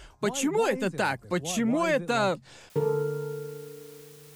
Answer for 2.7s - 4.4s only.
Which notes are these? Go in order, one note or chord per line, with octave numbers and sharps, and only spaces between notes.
D3 A4 A#4